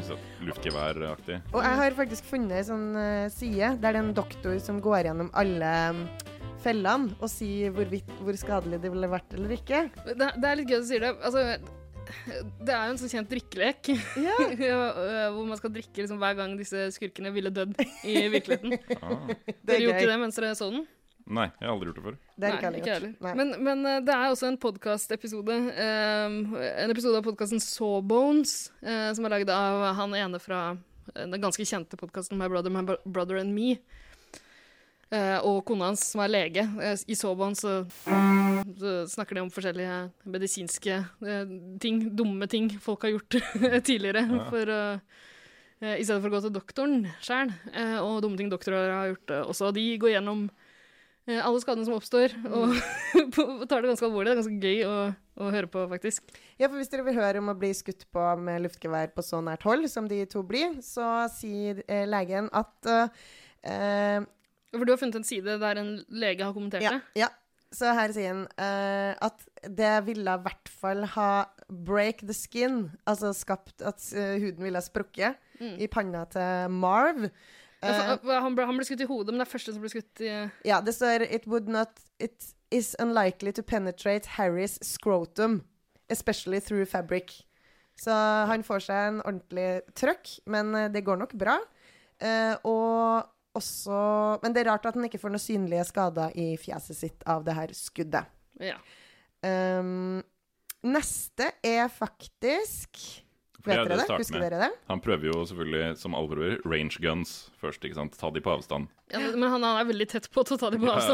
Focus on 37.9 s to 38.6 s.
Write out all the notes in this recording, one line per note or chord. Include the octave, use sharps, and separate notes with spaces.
G3